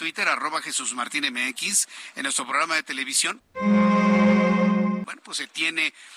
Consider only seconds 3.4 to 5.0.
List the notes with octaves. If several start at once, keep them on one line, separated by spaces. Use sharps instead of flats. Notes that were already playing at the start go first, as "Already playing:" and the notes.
F#3 G#3 C5